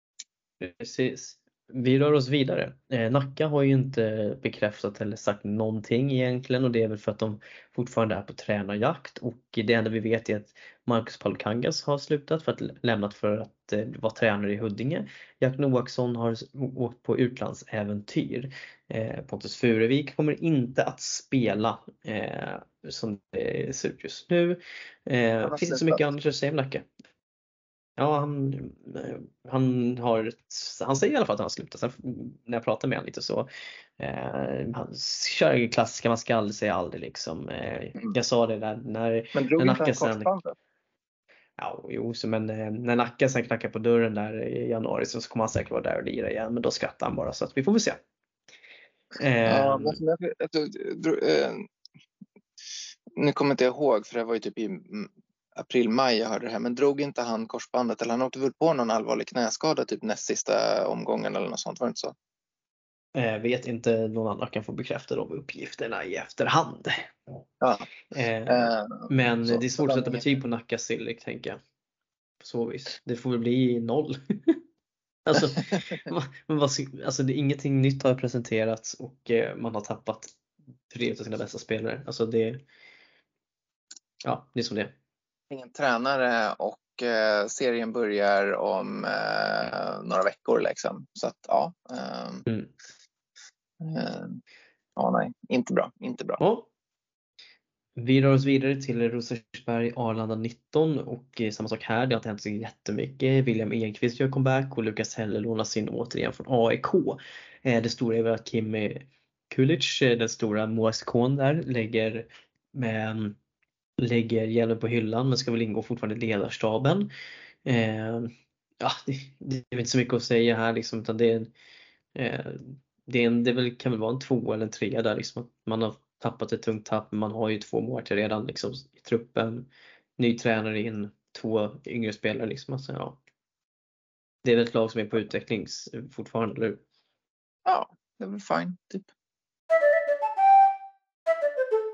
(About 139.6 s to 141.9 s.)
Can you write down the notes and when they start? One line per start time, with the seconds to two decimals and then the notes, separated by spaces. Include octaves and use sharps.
139.70 E5
139.81 D5
139.93 E5
140.07 D5
140.22 A5
140.37 G5
141.27 E5
141.42 D5
141.57 C5
141.71 A4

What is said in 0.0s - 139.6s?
Precis. Vi rör oss vidare. Eh, Nacka har ju inte bekräftat eller sagt någonting egentligen och det är väl för att de fortfarande är på tränarjakt och det enda vi vet är att Marcus Palukangas har slutat för att lämnat för att eh, vara tränare i Huddinge. Jack Noaksson har åkt på utlandsäventyr. Eh, Pontus Furevik kommer inte att spela som det ser ut just nu. Finns så mycket annat att säga om Nacka. Ja, han, han, har, han säger i alla fall att han har slutat. Sen när jag pratar med honom lite så, eh, han kör klassiska, man ska aldrig säga aldrig liksom. Eh, jag sa det där när, Men drog inte han korsbandet? Ja, jo, så, men eh, när Nacka sen knackar på dörren där i januari så, kommer han säkert vara där och lira igen. Men då skrattar han bara så att vi får väl se. Ja, men jag, jag, jag, nu kommer inte jag ihåg för det var ju typ i april, maj jag hörde det här, men drog inte han korsbandet eller han åkte väl på någon allvarlig knäskada typ näst sista omgången eller något sånt, var det inte så? Jag eh, vet inte, någon annan kan få bekräfta de uppgifterna i efterhand. Ja. Eh, eh men så, det är svårt att sätta betyg på Nacka Sillik tänker jag. På så vis. Det får väl bli noll. alltså, men vad, alltså det, ingenting nytt har presenterats och eh, man har tappat tre av sina bästa spelare. Alltså det, ja, det är som det ingen tränare och eh, serien börjar om eh, några veckor. Liksom. Så att ja. Ehm, mm. Eh, ja, nej, inte bra. Inte bra. Ja. Vi rör oss vidare till Rosersberg Arlanda 19 och eh, samma sak här, det har inte hänt så jättemycket. William Enqvist gör comeback och Lukas Helle lånas in återigen från AIK. Det stora är väl att Kimmy Kulic, den stora målskon där, lägger med lägger hjälmen på hyllan men ska väl ingå fortfarande i ledarstaben. Eh, ja, det, det, är inte så mycket att säga här liksom, utan det, är, eh, det, är en, det väl, kan väl vara en två eller en tre där liksom. Man har tappat ett tungt tapp men man har ju två målvakter redan liksom, i truppen. Ny tränare in, två yngre spelare liksom. Alltså, ja. Det är väl ett lag som är på utveckling fortfarande, eller hur? Ja, det är väl fine, typ.